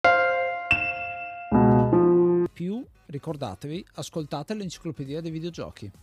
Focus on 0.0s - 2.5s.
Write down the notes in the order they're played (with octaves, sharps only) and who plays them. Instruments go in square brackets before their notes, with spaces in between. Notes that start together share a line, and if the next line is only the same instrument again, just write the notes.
[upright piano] C5 [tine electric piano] F5
[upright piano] E7
C#2 B2
F3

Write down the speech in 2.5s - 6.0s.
più. Ricordatevi, ascoltate l'enciclopedia dei videogiochi.